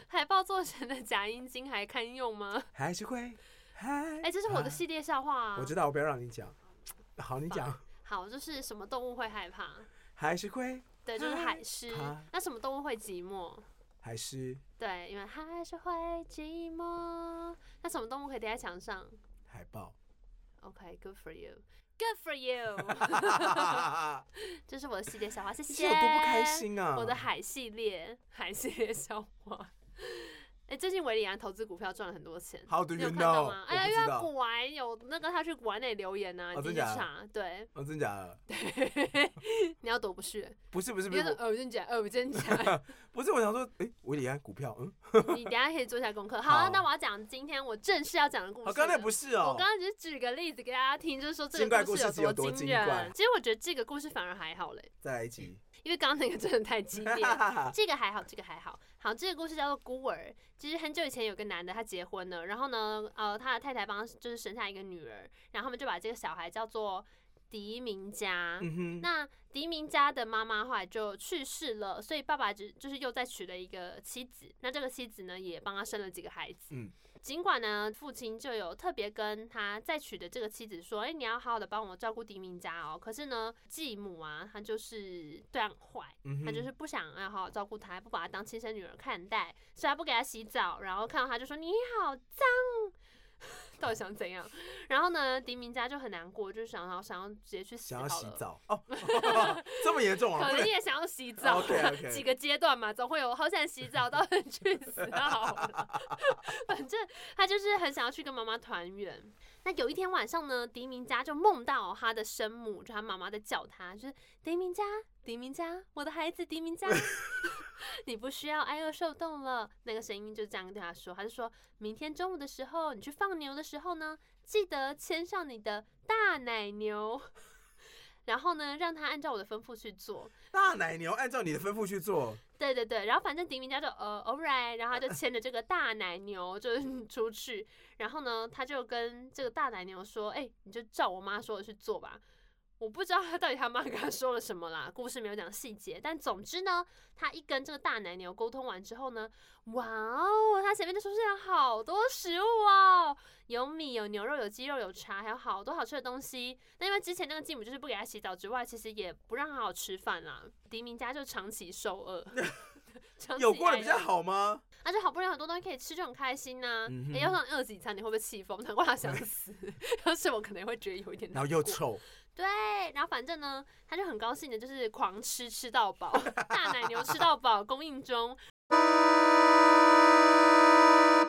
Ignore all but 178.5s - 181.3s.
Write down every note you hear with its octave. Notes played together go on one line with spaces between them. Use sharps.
D#4 E4 B4 D5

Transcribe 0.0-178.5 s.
海报做成的假阴茎还堪用吗？还是会？哎，这是我的系列笑话啊。我知道，我不要让你讲。好，你讲。好，就是什么动物会害怕？海狮会。对，就是海狮。那什么动物会寂寞？海狮。对，因为海狮会寂寞。那什么动物可以贴在墙上？海豹。OK，good for you，good for you。这是我的系列笑话，谢谢。我多不开心啊！我的海系列，海系列笑话。哎，最近维里安投资股票赚了很多钱，How do you know？你有看到吗？哎呀，因为古玩有那个他去股癌那里留言啊，你自己查。对，哦，真假的？对，你要躲不是？不是不是不是，哦，真假？哦，真假？不是，我想说，哎，维里安股票，嗯，你等下可以做一下功课。好，那我要讲今天我正式要讲的故事。刚才不是哦，我刚刚只是举个例子给大家听，就是说这个故事有多惊人。其实我觉得这个故事反而还好嘞。再来一集。因为刚刚那个真的太激烈，这个还好，这个还好。好，这个故事叫做孤儿。其实很久以前有个男的，他结婚了，然后呢，呃，他的太太帮他就是生下一个女儿，然后他们就把这个小孩叫做狄明家。嗯、那狄明家的妈妈后来就去世了，所以爸爸就就是又再娶了一个妻子。那这个妻子呢，也帮他生了几个孩子。嗯尽管呢，父亲就有特别跟他再娶的这个妻子说：“哎、欸，你要好好的帮我照顾狄明家哦。”可是呢，继母啊，她就是对他很坏，她就是不想要好好照顾他，不把他当亲生女儿看待，所以还不给他洗澡，然后看到他就说：“你好脏。”到底想怎样？然后呢，迪明家就很难过，就想要想要直接去洗，想要洗澡哦，这么严重啊？可能也想要洗澡，okay, okay. 几个阶段嘛，总会有好想洗澡，到去死好了。反正他就是很想要去跟妈妈团圆。那有一天晚上呢，迪明家就梦到他的生母，就他妈妈在叫他，就是迪明佳。狄明佳，我的孩子狄明佳，你不需要挨饿受冻了。那个声音就这样对他说，他就说明天中午的时候，你去放牛的时候呢，记得牵上你的大奶牛，然后呢，让他按照我的吩咐去做。大奶牛按照你的吩咐去做。对对对，然后反正狄明嘉就呃，all right，然后他就牵着这个大奶牛就出去，然后呢，他就跟这个大奶牛说：“哎、欸，你就照我妈说的去做吧。”我不知道他到底他妈跟他说了什么啦，故事没有讲细节。但总之呢，他一跟这个大奶牛沟通完之后呢，哇哦，他前面就出现了好多食物哦，有米、有牛肉、有鸡肉、有茶，还有好多好吃的东西。那因为之前那个继母就是不给他洗澡之外，其实也不让他好好吃饭啦。迪明家就长期受饿。有过得比较好吗？而且好不容易很多东西可以吃，就很开心呐、啊。哎、嗯欸，要上饿几餐，你会不会气疯？难怪他想死。要是我可能会觉得有一点。然后又臭。对，然后反正呢，他就很高兴的，就是狂吃吃到饱，大奶牛吃到饱供应中。